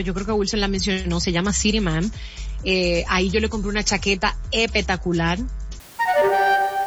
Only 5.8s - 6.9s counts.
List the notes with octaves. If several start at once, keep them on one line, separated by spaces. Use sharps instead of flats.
A#5
F#5
D5
G4
G5